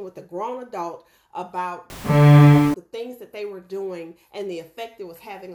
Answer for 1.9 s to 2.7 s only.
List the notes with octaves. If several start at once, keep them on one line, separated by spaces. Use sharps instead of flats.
D3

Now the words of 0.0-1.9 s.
with a grown adult about